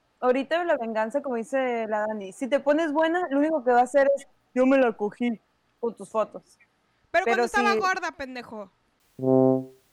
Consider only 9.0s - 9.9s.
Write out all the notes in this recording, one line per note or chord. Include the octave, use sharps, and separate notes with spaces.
C3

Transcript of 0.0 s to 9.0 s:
ahorita la venganza, como dice la Dani, si te pones buena, lo único que va a hacer es, yo me la cogí con tus fotos. pero, cuando estaba gorda, pendejo.